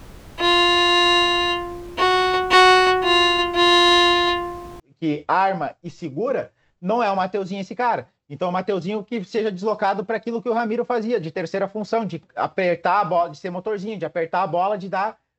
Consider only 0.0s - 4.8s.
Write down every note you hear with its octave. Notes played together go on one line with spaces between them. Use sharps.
F4
F#4
F#4
F4
F4